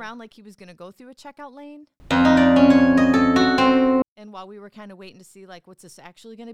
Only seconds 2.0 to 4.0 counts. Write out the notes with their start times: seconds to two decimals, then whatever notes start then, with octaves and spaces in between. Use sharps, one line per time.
2.11 F2
2.25 D#4
2.37 D5
2.56 C#4
2.70 C#5
2.97 D#5
3.14 A4
3.36 F#4
3.58 C4